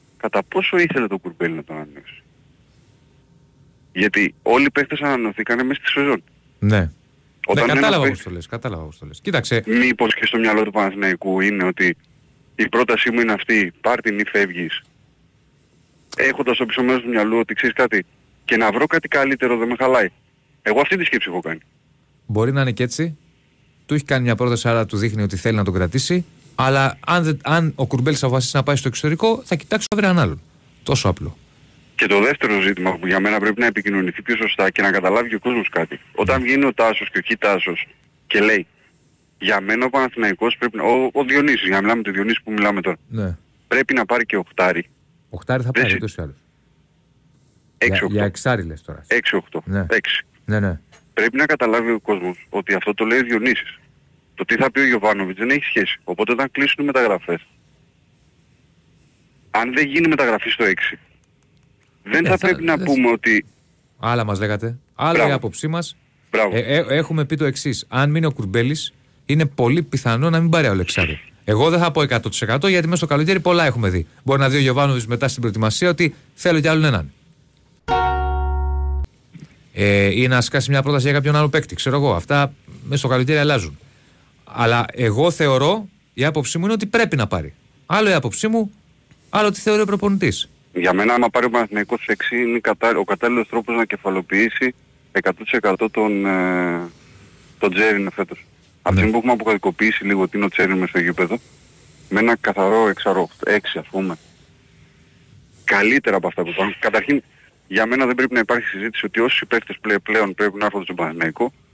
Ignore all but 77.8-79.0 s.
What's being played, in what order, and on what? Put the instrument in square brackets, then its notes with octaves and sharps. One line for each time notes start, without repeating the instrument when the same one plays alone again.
[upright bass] C#2 [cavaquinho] F#4 A#4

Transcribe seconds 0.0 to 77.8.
κατά πόσο ήθελε τον Κουρμπέλη να τον ανανεώσει; Γιατί όλοι οι παίχτες ανανεωθήκανε μέσα στη σεζόν. Ναι. Όταν ναι, ένας κατάλαβα παίκτης- πώς το λες, κατάλαβα πώς το λες. Κοίταξε, Μήπως και στο μυαλό του Παναθηναϊκού είναι ότι η πρότασή μου είναι αυτή, πάρ' την ή φεύγεις. Έχοντας στο πίσω μέρος του μυαλού ότι ξέρεις κάτι και να βρω κάτι καλύτερο δεν με χαλάει. Εγώ αυτή τη σκέψη έχω κάνει. μπορεί να είναι και έτσι. Του έχει κάνει μια πρόταση, άρα του δείχνει ότι θέλει να τον κρατήσει. Αλλά αν, δεν- αν ο Κουρμπέλης αποφασίσει να πάει στο εξωτερικό, θα κοιτάξει να βρει έναν άλλον. Τόσο απλό. Και το δεύτερο ζήτημα που για μένα πρέπει να επικοινωνηθεί πιο σωστά και να καταλάβει και ο κόσμος κάτι. Όταν βγαίνει ο Τάσος και ο Κι Τάσος και λέει για μένα ο Παναθηναϊκός πρέπει να... Ο, ο Διονύσης, για να μιλάμε το Διονύση που μιλάμε τώρα. Ναι. Πρέπει να πάρει και οχτάρι. Οχτάρι θα Δεν πάρει συ- ούτως ή άλλως. Για, 6-8. για εξάρι λες τώρα. 6-8. Ναι. 6. Ναι, ναι. Πρέπει να καταλάβει ο κόσμος ότι αυτό το λέει ο Διονύσης. Το τι θα πει ο Γιωβάνοβιτς δεν έχει σχέση. Οπότε όταν κλείσουν οι μεταγραφές, αν δεν γίνει μεταγραφή στο 6, δεν Ε, θα, θα- πρέπει να δεν- πούμε ότι... Άλλα μας λέγατε. Άλλα Μπράβο. η άποψή μας. Μπράβο. Ε, ε, έχουμε πει το εξής. Αν μείνει ο Κουρμπέλης, είναι πολύ πιθανό να μην πάρει άλλο εξάρι. Εγώ δεν θα πω 100% γιατί μέσα στο καλοκαίρι πολλά έχουμε δει. Μπορεί να δει ο Γιωβάνοβιτς μετά στην προετοιμασία ότι θέλω κι άλλον έναν.